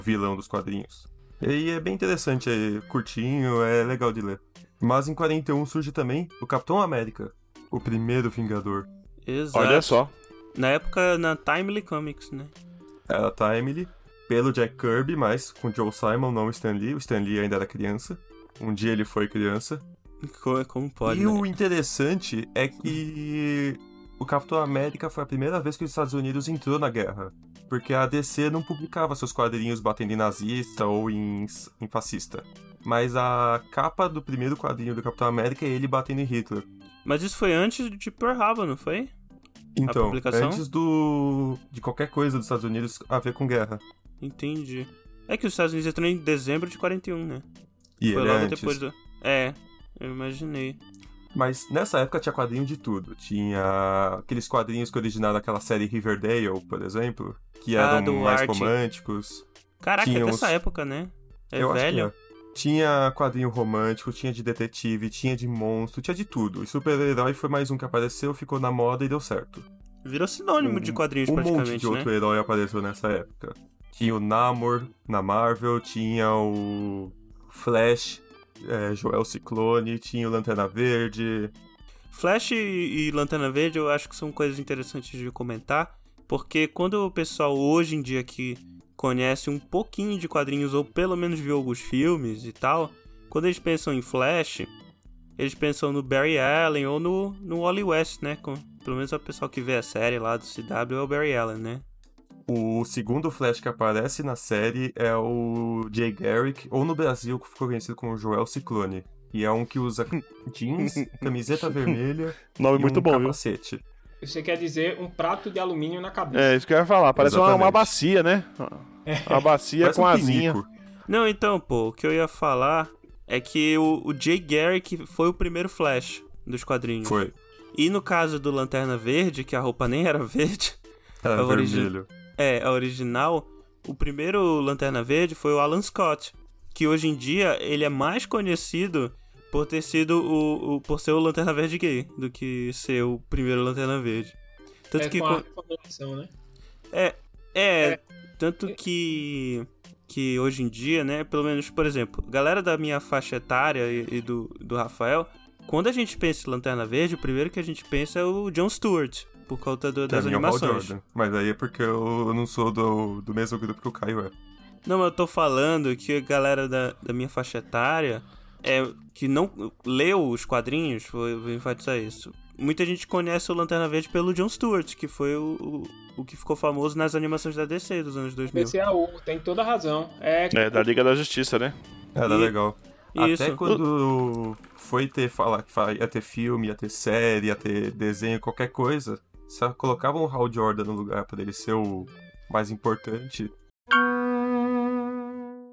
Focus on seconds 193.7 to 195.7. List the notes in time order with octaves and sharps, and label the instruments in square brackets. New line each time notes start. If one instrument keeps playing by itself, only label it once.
[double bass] B3 [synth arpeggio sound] C#6 F6 G6